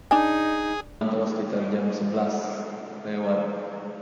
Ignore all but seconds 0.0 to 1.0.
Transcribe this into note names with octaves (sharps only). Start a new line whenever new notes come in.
D4 D#4 G#4 G#5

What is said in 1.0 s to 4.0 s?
atau sekitar jam 11 lewat